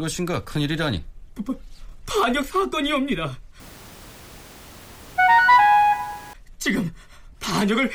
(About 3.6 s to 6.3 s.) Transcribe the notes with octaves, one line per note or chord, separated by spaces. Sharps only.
F#5
A#5
F#6
B5
G#5